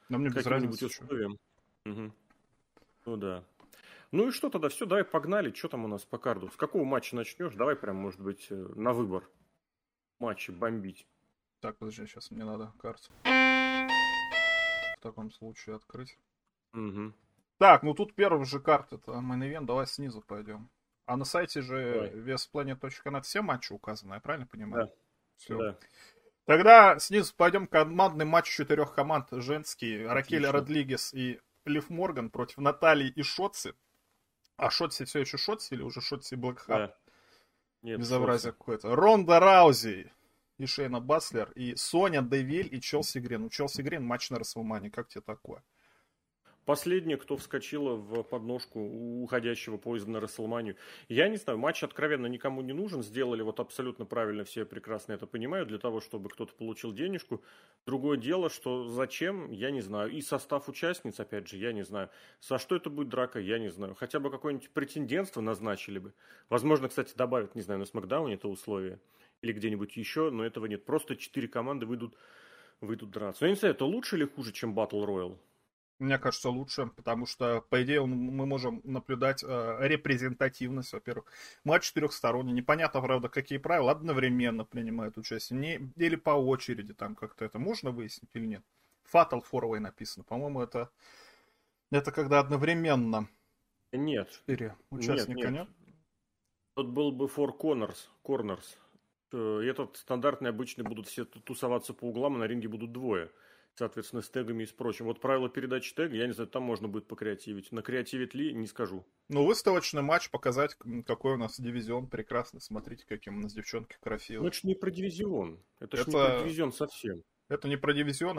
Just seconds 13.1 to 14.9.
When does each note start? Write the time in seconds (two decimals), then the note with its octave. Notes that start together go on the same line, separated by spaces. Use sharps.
13.25 C4
13.88 A#5
14.32 E5